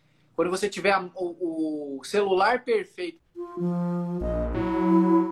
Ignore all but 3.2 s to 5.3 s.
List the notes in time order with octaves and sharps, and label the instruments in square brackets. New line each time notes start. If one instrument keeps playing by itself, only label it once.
[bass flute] F4
F3
[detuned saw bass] A#1 [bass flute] D#5
[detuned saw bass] F#3 [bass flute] E4